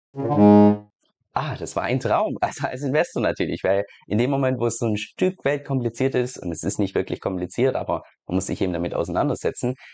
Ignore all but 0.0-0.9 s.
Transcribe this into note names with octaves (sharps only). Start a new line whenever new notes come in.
C#3
A#2
D3
G#2